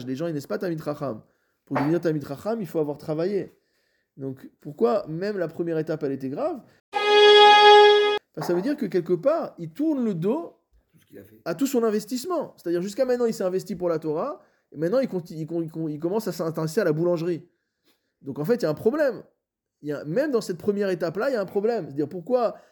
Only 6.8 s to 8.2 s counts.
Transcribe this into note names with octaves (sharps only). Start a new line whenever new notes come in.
G#4